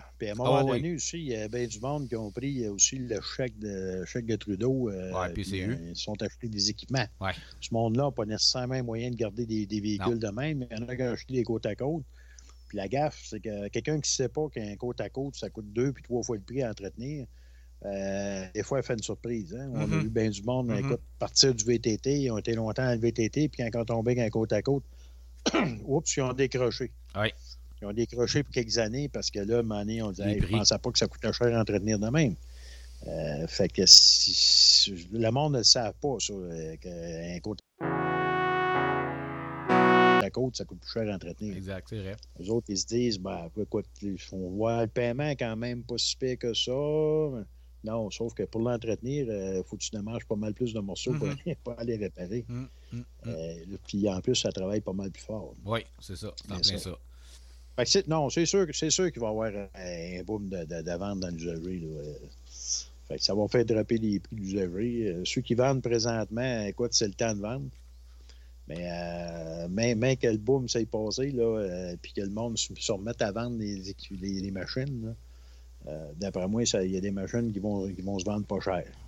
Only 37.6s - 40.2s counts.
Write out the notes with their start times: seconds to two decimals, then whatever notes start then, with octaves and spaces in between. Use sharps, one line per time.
37.81 E2 C#3 E3 F#4
38.75 E2 C#3 E3
39.69 B2 F#3 B3 E4 F#4